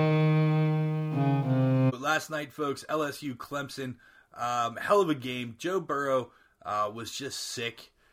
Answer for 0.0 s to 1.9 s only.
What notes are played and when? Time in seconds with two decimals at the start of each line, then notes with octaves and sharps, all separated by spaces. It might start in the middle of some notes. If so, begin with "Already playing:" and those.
Already playing: D#3
1.13 C#3
1.47 C3